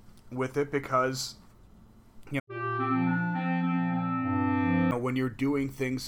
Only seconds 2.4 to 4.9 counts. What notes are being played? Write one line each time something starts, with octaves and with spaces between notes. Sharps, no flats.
A#2 G4
C4
F3
D4
F3 C4
C4
A#2
C4
G2
F3